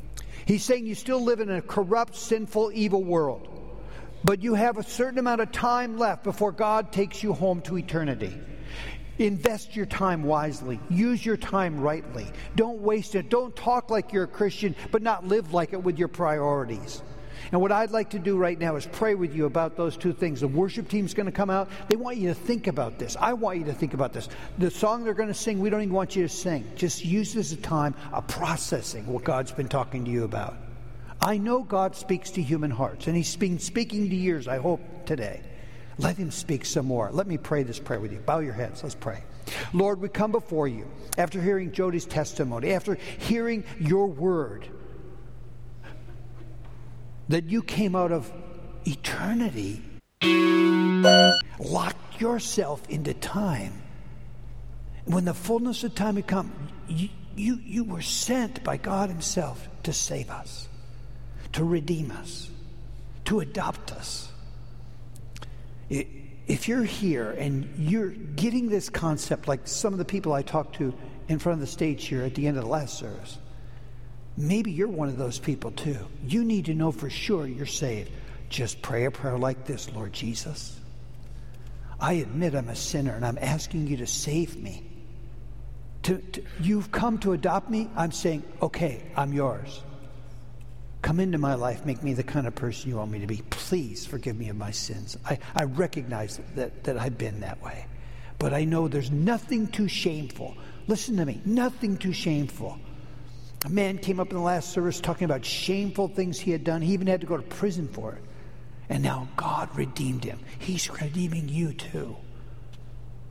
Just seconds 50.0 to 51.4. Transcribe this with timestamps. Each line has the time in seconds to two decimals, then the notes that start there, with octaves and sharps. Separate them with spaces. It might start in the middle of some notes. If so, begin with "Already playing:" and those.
50.24 F#3 E4
51.04 C5 D#5 F5 F#6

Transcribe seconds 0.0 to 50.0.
He's saying you still live in a corrupt, sinful, evil world, but you have a certain amount of time left before God takes you home to eternity. Invest your time wisely. Use your time rightly. Don't waste it. Don't talk like you're a Christian, but not live like it with your priorities. And what I'd like to do right now is pray with you about those two things. The worship team's going to come out. They want you to think about this. I want you to think about this. The song they're going to sing, we don't even want you to sing. Just use this as a time of processing what God's been talking to you about. I know God speaks to human hearts, and He's been speaking to yours, I hope, today. Let him speak some more. Let me pray this prayer with you. Bow your heads. Let's pray. Lord, we come before you after hearing Jody's testimony, after hearing your word that you came out of eternity,